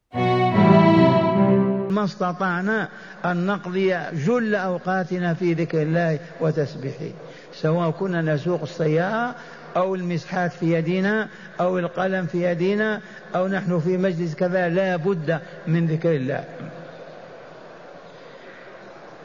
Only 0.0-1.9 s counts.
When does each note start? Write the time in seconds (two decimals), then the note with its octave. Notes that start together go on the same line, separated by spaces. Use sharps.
0.14 B2 F#3 F#4
0.54 A2 E3 G3 E4
0.95 C3 F#3
1.36 C3 G3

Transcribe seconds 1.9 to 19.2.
ما استطعنا أن نقضي جل أوقاتنا في ذكر الله وتسبيحه سواء كنا نسوق السيارة أو المسحات في يدنا أو القلم في يدنا أو نحن في مجلس كذا لا بد من ذكر الله.